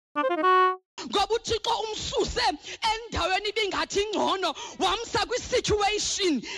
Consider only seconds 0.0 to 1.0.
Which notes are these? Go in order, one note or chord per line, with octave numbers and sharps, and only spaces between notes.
D4
C5
F4
D#4
F#4